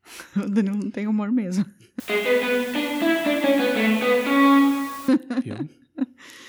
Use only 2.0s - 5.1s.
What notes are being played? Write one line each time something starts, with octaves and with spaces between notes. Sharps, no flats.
G#3
B3
B3
D4
E4
D4
C#4
B3
A3
B3
C#4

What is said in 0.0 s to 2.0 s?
O Danilo não tem humor mesmo.